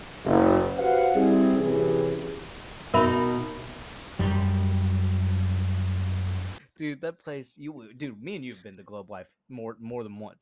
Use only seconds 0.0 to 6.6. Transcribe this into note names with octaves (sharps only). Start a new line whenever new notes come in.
F#1
F#4 G4 B4 C5 F5 F#5
G3 C4 E4 G#4
C3 E3 C#4 G4 G#4
B2 D#4 A#4 E5 B5
F#2 G3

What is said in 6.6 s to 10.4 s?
dude. That place, you, would- dude. Me and you have been to Globe Life more more than once.